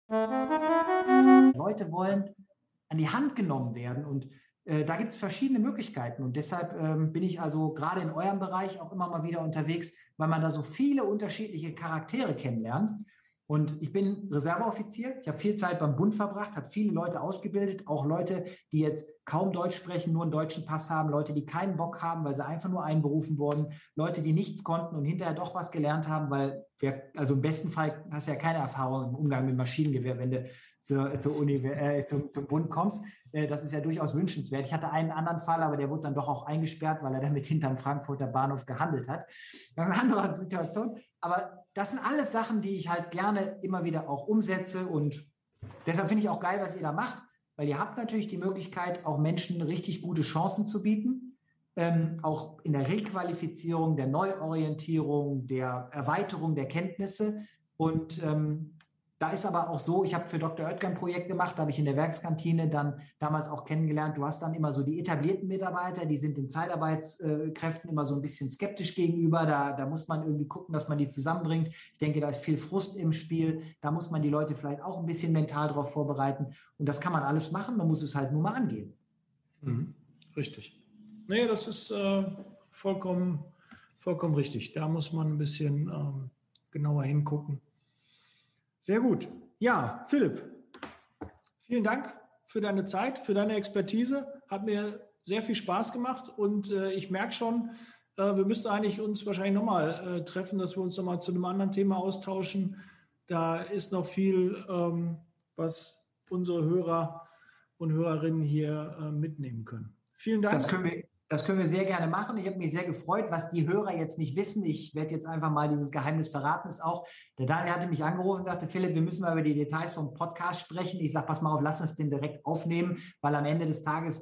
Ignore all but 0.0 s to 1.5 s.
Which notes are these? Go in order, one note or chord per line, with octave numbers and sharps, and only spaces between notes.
A3
C4
D#4
D#4
E4
F#4
C4 F#4
F#4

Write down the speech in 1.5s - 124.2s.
Leute wollen an die Hand genommen werden und da gibt es verschiedene Möglichkeiten und deshalb ähm, bin ich also gerade in eurem Bereich auch immer mal wieder unterwegs, weil man da so viele unterschiedliche Charaktere kennenlernt. Und ich bin Reserveoffizier. Ich habe viel Zeit beim Bund verbracht, habe viele Leute ausgebildet, auch Leute, die jetzt kaum Deutsch sprechen, nur einen deutschen Pass haben, Leute, die keinen Bock haben, weil sie einfach nur einberufen wurden, Leute, die nichts konnten und hinterher doch was gelernt haben, weil wir, also im besten Fall hast du ja keine Erfahrung im Umgang mit Maschinengewehr, wenn du zur, zur Uni, äh, zum, zum Bund kommst. Äh, das ist ja durchaus wünschenswert. Ich hatte einen anderen Fall, aber der wurde dann doch auch eingesperrt, weil er damit hinterm Frankfurter Bahnhof gehandelt hat. Das ist eine andere Situation. Aber das sind alles Sachen, die ich halt gerne immer wieder auch umsetze und deshalb finde ich auch geil, was ihr da macht, weil ihr habt natürlich die Möglichkeit, auch Menschen richtig gute Chancen zu bieten, ähm, auch in der Requalifizierung, der Neuorientierung, der Erweiterung der Kenntnisse und ähm, da ist aber auch so, ich habe für Dr. Oetker ein Projekt gemacht, da habe ich in der Werkskantine dann damals auch kennengelernt, du hast dann immer so die etablierten Mitarbeiter, die sind den Zeitarbeitskräften immer so ein bisschen skeptisch gegenüber, da, da muss man irgendwie gucken, dass man die zusammenbringt. Ich denke, da ist viel Frust im Spiel, da muss man die Leute vielleicht auch ein bisschen mental darauf vorbereiten und das kann man alles machen, man muss es halt nur mal angehen. Mhm. Richtig. Nee, das ist äh, vollkommen, vollkommen richtig. Da muss man ein bisschen ähm, genauer hingucken. Sehr gut. Ja, Philipp, vielen Dank für deine Zeit, für deine Expertise. Hat mir sehr viel Spaß gemacht und äh, ich merke schon, äh, wir müssten eigentlich uns wahrscheinlich nochmal äh, treffen, dass wir uns nochmal zu einem anderen Thema austauschen. Da ist noch viel, ähm, was unsere Hörer und Hörerinnen hier äh, mitnehmen können. Vielen Dank. Das können wir, das können wir sehr gerne machen. Ich habe mich sehr gefreut, was die Hörer jetzt nicht wissen. Ich werde jetzt einfach mal dieses Geheimnis verraten. Ist auch, der Daniel hatte mich angerufen und sagte, Philipp, wir müssen mal über die Details vom Podcast sprechen. Ich sage, pass mal auf, lass uns den direkt aufnehmen, weil am Ende des Tages